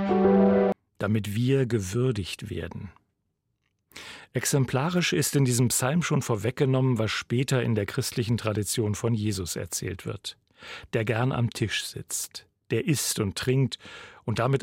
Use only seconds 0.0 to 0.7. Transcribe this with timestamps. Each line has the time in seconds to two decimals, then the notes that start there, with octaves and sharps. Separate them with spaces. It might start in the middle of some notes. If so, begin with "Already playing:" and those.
Already playing: G3
0.09 F#4 A4
0.24 G4 B4
0.35 E5
0.39 B4 D#5
0.51 B4 D#5